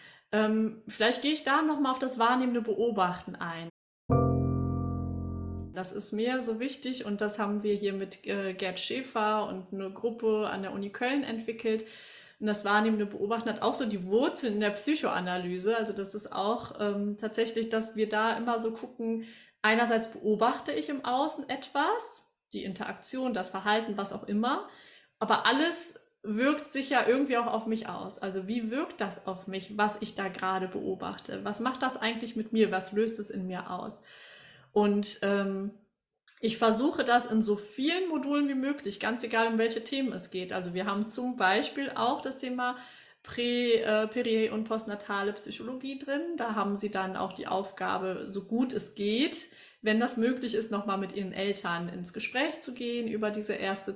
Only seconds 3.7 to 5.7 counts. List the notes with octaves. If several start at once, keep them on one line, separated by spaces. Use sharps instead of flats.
F1 C3 A#4 B4 F5 D6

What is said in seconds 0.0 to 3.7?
Ähm, vielleicht gehe ich da nochmal auf das wahrnehmende Beobachten ein.